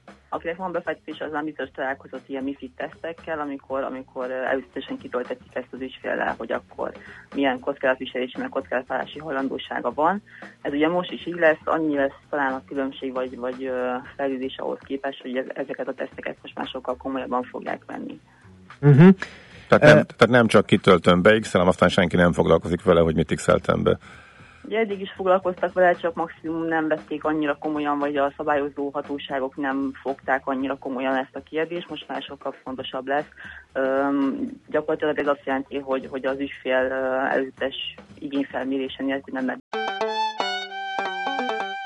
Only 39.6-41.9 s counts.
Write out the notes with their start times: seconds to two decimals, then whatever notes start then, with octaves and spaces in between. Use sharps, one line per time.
39.73 A3 G5
39.88 G3
40.01 A3
40.07 A5
40.39 G3 F#5
40.72 G5
40.99 G3
41.05 F#3
41.27 C#4
41.39 B3
41.49 A3
41.60 G3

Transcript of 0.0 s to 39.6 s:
Akinek van befektetés, az már biztos találkozott ilyen MIFID tesztekkel, amikor, amikor előzetesen kitöltetik ezt az ügyféllel, hogy akkor milyen kockázatviselési, milyen kockázatállási hajlandósága van. Ez ugye most is így lesz, annyi lesz talán a különbség, vagy, vagy fejlődés ahhoz képest, hogy ez- ezeket a teszteket most már sokkal komolyabban fogják venni. Uh-huh. Tehát nem, tehát nem csak kitöltöm be x aztán senki nem foglalkozik vele, hogy mit x be. Ugye eddig is foglalkoztak vele, csak maximum nem vették annyira komolyan, vagy a szabályozó hatóságok nem fogták annyira komolyan ezt a kérdést, most már sokkal fontosabb lesz. Üm, gyakorlatilag ez azt jelenti, hogy, hogy az ügyfél ö, előzetes igényfelmérése nélkül nem lehet